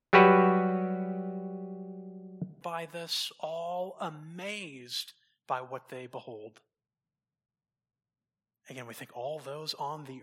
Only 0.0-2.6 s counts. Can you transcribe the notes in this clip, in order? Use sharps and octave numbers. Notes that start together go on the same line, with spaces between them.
F#3 G3 F#4 G4 B4